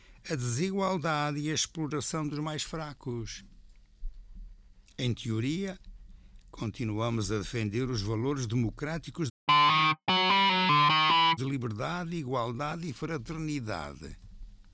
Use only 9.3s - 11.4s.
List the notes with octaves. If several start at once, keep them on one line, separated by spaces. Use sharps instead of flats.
D3
D#3
F#3
G3
F#3
D3
D#3
E3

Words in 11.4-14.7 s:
de liberdade, igualdade e fraternidade